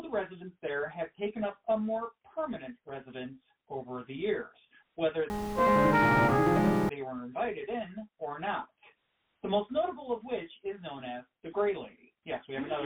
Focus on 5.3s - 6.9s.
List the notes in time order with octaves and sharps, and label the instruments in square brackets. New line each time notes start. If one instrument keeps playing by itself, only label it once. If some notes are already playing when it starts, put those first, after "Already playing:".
Already playing: [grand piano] G#3
[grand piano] A#3 [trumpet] C5
[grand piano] G#3
D3
D#3
[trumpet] A#4
[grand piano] A#2
C3
A#2
[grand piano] C3 [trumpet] G#4
[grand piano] D#3
F3
G#3
G3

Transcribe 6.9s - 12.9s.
they were invited in or not. The most notable of which is known as the Grey Lady. Yes, we have another